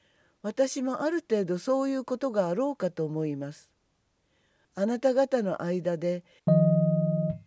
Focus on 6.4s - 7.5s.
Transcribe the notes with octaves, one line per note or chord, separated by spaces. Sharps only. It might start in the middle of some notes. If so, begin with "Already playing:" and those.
D#3 F3 D#5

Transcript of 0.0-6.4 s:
私もある程度そういうことがあろうかと思います。あなた方の間で